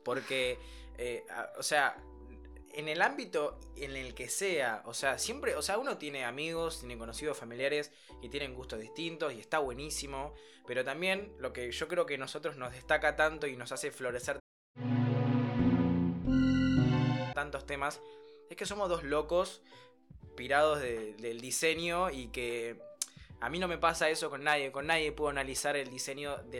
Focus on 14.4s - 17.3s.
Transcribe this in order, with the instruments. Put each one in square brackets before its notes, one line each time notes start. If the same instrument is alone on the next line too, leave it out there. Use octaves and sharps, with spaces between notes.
[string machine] A#2 C#3 B3
[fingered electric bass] F2
[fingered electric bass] F1 C4 [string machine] F6 F#6 B6
[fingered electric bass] B2 D3 [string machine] C5 F#5 A5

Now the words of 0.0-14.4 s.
Porque, eh, o sea, en el ámbito en el que sea, o sea, siempre, o sea, uno tiene amigos, tiene conocidos, familiares y tienen gustos distintos y está buenísimo. Pero también lo que yo creo que nosotros nos destaca tanto y nos hace florecer